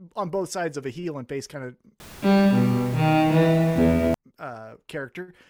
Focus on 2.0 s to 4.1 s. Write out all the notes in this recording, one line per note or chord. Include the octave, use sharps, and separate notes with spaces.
G3
B2
D#3
E3
E2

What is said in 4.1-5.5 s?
uh, character.